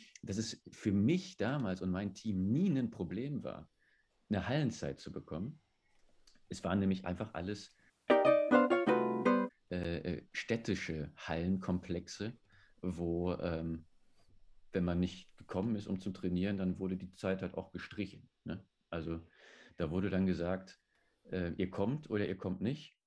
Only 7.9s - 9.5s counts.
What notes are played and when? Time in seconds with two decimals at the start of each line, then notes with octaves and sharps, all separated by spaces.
8.10 D#4 G4 A#4 D5
8.25 D#4 D5 D#5
8.51 B3 D4 B4 C5 F5
8.70 F4 C#5 F5
8.86 C2 A3 D#4 F4 F#4 B4
9.25 G3 B3 B4 C5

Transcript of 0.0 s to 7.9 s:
dass es für mich damals und mein Team nie ein Problem war, eine Hallenzeit zu bekommen. Es waren nämlich einfach alles